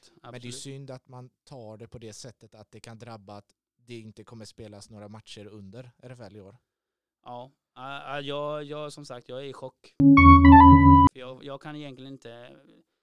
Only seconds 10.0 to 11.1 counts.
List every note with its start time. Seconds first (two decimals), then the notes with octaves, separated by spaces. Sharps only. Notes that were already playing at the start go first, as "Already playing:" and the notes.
Already playing: D3 C#4
10.17 E2 C#6
10.44 C#4 B5
10.52 A5
10.60 B5
10.72 D3